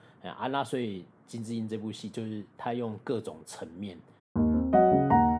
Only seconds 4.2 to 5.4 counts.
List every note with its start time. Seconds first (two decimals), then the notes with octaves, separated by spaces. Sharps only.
4.36 D#2
4.54 C4
4.73 F#3 D#5 F#5
4.91 C#3
5.10 D#2 F#5 A#5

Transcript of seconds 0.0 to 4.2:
哎啊，那所以《金智英》这部戏就是他用各种层面，